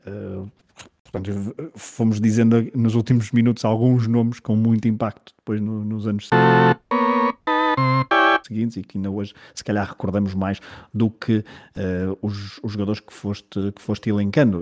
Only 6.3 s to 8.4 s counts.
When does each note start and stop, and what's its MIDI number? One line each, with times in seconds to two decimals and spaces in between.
6.32 6.72 48
6.32 6.72 53
6.32 6.72 57
6.32 6.72 66
6.32 6.72 69
6.91 7.30 58
6.91 7.30 59
6.91 7.30 73
7.47 7.74 63
7.47 7.74 71
7.47 7.74 81
7.77 8.02 48
7.77 8.02 84
8.11 8.36 64
8.11 8.36 67
8.11 8.36 73
8.11 8.36 74
8.11 8.36 79
8.11 8.36 80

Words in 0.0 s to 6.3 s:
Uh, Portanto, fomos dizendo nos últimos minutos alguns nomes com muito impacto depois no, nos anos